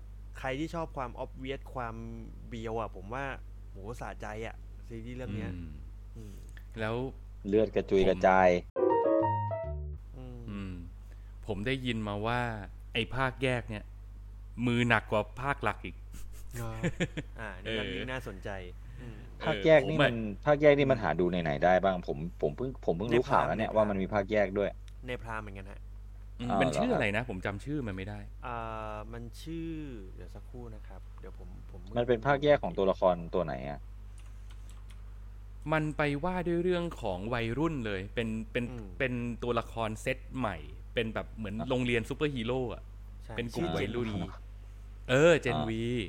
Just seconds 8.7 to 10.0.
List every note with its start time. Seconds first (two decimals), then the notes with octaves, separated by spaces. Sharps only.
8.76 E4 F#4 G4 B4 C5
8.90 A#4 A#5
9.04 E4 A4 C#5 D#5
9.22 G#2 A#5
9.51 E5
9.64 D2